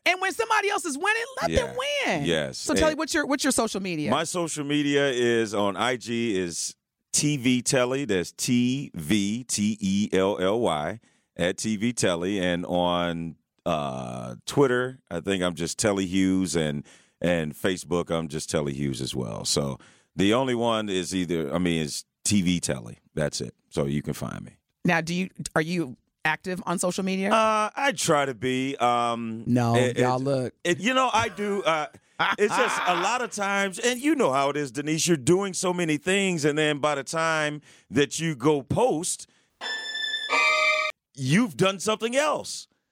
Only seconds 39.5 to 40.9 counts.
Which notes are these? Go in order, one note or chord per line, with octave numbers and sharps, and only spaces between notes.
A6
D#5 D6 D#6 C7 D7